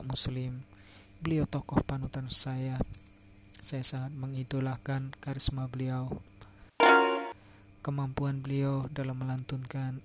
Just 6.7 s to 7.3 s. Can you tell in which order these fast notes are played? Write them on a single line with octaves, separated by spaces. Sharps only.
A#4 F4 F#4 C#4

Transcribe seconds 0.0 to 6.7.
Muslim Beliau tokoh panutan saya. Saya sangat mengidolakan karisma beliau,